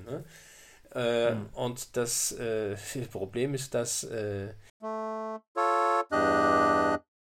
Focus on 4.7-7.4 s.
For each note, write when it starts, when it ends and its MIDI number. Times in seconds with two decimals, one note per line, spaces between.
4.82 5.36 57
5.57 6.01 65
5.57 6.01 69
5.57 6.01 73
6.12 6.95 40
6.12 6.95 43
6.12 6.95 62
6.12 6.95 67
6.12 6.95 75
6.12 6.95 90